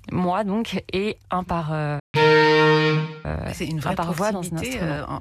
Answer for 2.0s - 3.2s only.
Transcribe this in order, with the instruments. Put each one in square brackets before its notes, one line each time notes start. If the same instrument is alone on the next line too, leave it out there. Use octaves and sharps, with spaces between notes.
[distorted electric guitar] D#3 [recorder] A#4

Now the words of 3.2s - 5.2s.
c'est une vraie par voix dans un instrument.